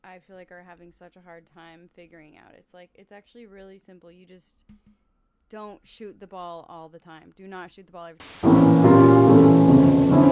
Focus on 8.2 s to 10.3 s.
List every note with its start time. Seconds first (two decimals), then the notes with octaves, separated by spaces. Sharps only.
8.43 A#1 A2 E3 A#3 C#4
8.84 A#2 G3 C#4 F4 A#4
9.26 A2 E3 A3 C#4
9.67 G1 F2 C#3
10.09 D3 F3 C#4 E4